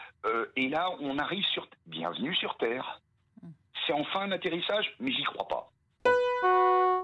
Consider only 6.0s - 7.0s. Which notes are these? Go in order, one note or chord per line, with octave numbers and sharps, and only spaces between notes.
B4
F#4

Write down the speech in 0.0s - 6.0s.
Euh, et là, on arrive sur bienvenue sur Terre. C'est enfin un atterrissage, mais j'y crois pas.